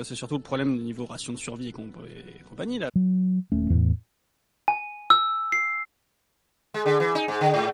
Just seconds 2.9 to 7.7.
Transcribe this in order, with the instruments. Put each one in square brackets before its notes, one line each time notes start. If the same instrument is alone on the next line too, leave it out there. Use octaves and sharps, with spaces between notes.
[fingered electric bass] F#3
D#1 A3 C#4
E2 A2
[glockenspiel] G#5
E6
C7
[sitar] G#3
D3
E3
D#4
G#2
D3
G#2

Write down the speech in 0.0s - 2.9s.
C'est surtout le problème du niveau ration de survie et, comp- et compagnie là.